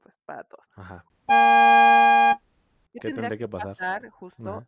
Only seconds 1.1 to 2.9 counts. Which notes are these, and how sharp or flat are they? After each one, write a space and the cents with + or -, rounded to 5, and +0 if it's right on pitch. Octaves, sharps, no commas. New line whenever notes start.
A#3 -15 G#5 -40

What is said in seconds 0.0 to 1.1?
Pues para todos. Ajá.